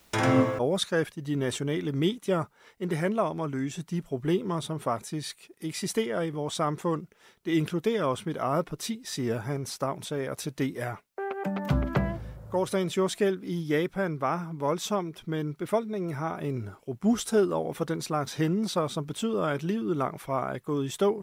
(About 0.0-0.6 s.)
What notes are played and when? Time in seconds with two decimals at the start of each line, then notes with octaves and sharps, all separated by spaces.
0.13 A2
0.18 F2
0.23 C3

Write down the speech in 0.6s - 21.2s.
overskrift i de nationale medier, end det handler om at løse de problemer, som faktisk eksisterer i vores samfund. Det inkluderer også mit eget parti, siger han stavnsager til DR. Gårdsdagens jordskælv i Japan var voldsomt, men befolkningen har en robusthed over for den slags hændelser, som betyder, at livet langt fra er gået i stå.